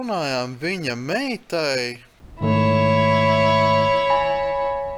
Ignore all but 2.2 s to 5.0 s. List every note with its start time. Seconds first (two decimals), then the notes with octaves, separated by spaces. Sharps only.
2.41 G#2 D#3 A3 E4 C#5
4.10 G#5 B5